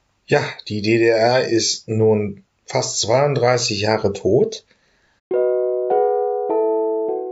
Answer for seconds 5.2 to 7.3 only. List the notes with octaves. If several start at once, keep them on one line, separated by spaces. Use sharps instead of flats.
F#4 B4 D#5
G#4 B4 F#5
E4 A4 E5 A5
F#4 B4 F#5